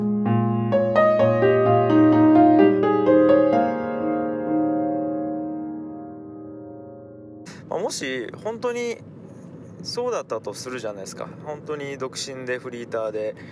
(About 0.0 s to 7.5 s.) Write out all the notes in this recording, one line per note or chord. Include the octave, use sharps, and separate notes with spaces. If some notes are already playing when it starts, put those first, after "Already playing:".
Already playing: A#2 G#3
A#2
A#2 C#5
D#5
A#2 C#5
G4
A#2 F4
D#4
A#2 D#4
F4
G3 G4
G#4
D#3 C5
C#5
A#3 F5
D#3
D#3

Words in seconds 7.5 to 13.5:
まあもし本当にそうだったとするじゃないですか。本当に独身でフリーターで